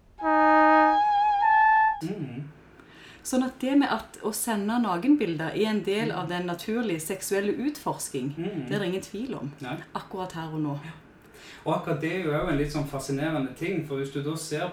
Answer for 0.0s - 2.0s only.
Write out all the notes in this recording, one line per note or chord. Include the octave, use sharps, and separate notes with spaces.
D#4 G#5
A5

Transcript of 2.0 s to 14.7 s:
Mm. Sånn at det med at å sende nakenbilder er en del av den naturlige seksuelle utforsking, Mm. det er det ingen tvil om. Nei. Akkurat her og nå. Og akkurat det er jo en litt sånn fascinerende ting, for hvis du da ser